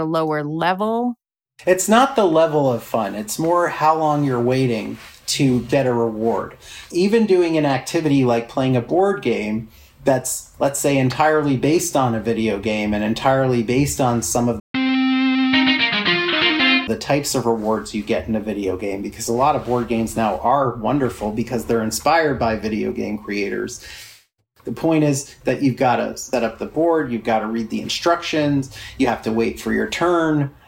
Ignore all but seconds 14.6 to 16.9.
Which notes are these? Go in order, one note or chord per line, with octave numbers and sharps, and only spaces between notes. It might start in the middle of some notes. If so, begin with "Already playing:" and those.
C4
D#4
D#4
A#3
G#3
F3 F4
D#4
A#3 F4
D#4
C4 F4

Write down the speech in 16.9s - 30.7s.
the types of rewards you get in a video game, because a lot of board games now are wonderful because they're inspired by video game creators. The point is that you've got to set up the board, you've got to read the instructions, you have to wait for your turn.